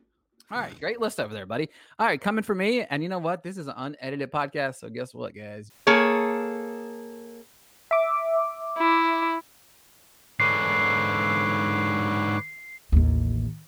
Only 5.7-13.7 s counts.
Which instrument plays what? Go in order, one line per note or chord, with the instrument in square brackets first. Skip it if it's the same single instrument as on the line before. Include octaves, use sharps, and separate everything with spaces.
[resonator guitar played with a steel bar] A#3 G#4 A4 C#5
[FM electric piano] E5 D6
[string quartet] E4
[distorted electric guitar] G#2 D3 [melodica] B4 C#5 D6 [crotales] C7
[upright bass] A1 D#2